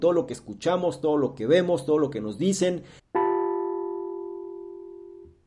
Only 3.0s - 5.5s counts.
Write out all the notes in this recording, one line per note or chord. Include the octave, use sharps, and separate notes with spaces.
F4 G4 A5 B5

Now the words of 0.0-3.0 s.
todo lo que escuchamos, todo lo que vemos, todo lo que nos dicen,